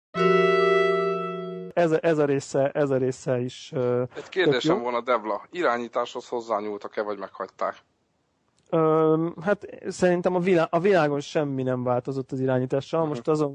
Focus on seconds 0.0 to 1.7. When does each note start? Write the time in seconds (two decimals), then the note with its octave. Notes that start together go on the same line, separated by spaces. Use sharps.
0.15 F3 F#4 G4 A#4 E5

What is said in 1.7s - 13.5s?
ez, ez, a része, ez a része is Egy kérdésem volna, Devla, irányításhoz hozzányúltak-e, vagy meghagyták? Ö, hát szerintem a, vilá- a világon semmi nem változott az irányítással. Uh-huh. Most azon